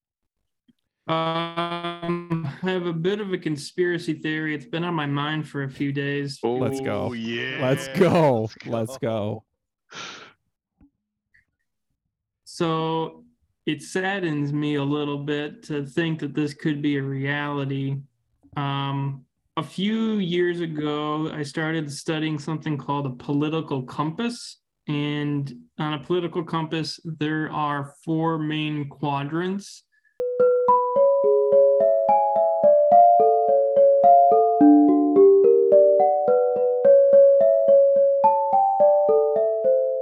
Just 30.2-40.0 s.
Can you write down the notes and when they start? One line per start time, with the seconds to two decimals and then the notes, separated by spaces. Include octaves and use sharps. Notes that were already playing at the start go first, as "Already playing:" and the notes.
Already playing: B4
30.40 B4
30.68 B5
30.96 C#5
31.24 G#4
31.52 C#5
31.80 E5
32.09 G#5
32.36 E5
32.64 D5
32.92 F5
33.20 A4
33.48 C#5
33.77 C#5
34.04 F5
34.32 A4
34.61 D4
34.88 F#4
35.16 G4
35.44 A#4
35.72 D5
36.00 F#5
36.28 B4
36.56 B4
36.85 C#5
37.13 C#5
37.41 E5
37.68 C#5
37.96 C#5
38.24 A5
38.53 G5
38.80 D5
39.09 A4
39.36 E5
39.64 C5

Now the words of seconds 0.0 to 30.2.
Um, I have a bit of a conspiracy theory. It's been on my mind for a few days. Let's go. Oh, Yeah. Let's go. Let's go. So it saddens me a little bit to think that this could be a reality. Um, a few years ago, I started studying something called a political compass. And on a political compass, there are four main quadrants.